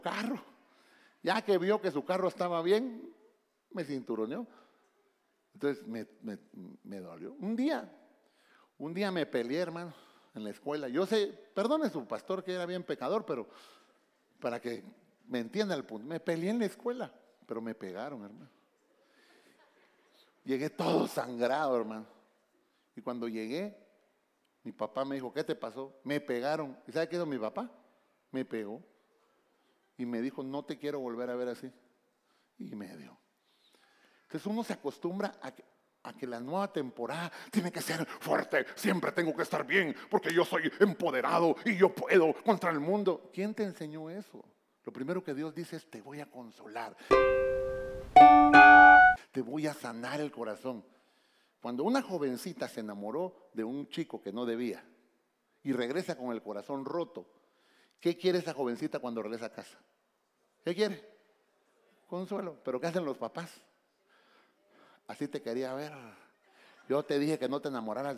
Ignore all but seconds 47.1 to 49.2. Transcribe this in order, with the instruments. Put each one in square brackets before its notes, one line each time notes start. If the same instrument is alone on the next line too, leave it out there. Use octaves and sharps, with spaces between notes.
[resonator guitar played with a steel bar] G4 C5
D4 F#5
[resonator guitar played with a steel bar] D4 G#4 G#5 [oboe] F#5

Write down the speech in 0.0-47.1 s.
carro. Ya que vio que su carro estaba bien, me cinturoneó. Entonces me, dolió. Un día, un día me peleé, hermano, en la escuela. Yo sé, perdone su pastor que era bien pecador, pero para que me entienda el punto. Me peleé en la escuela, pero me pegaron, hermano. Llegué todo sangrado, hermano. Y cuando llegué, mi papá me dijo, ¿qué te pasó? Me pegaron. ¿Y sabe qué hizo mi papá? Me pegó. Y me dijo, no te quiero volver a ver así. Y me dio. Entonces uno se acostumbra a que, a que la nueva temporada tiene que ser fuerte, siempre tengo que estar bien, porque yo soy empoderado y yo puedo contra el mundo. ¿Quién te enseñó eso? Lo primero que Dios dice es, te voy a consolar,